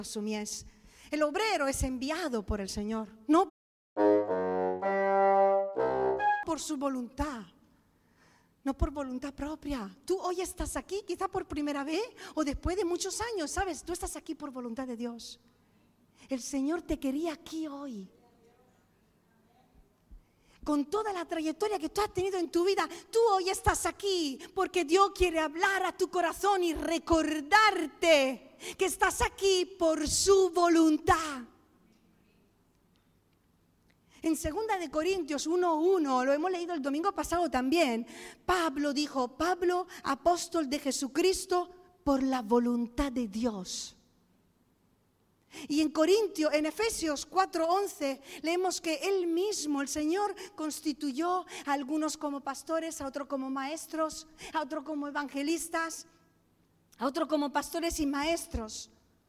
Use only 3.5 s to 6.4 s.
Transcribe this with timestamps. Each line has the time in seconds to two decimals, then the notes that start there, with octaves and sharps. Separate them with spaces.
3.97 G#2
4.28 F#2
4.83 G3
5.76 C2
6.19 G#5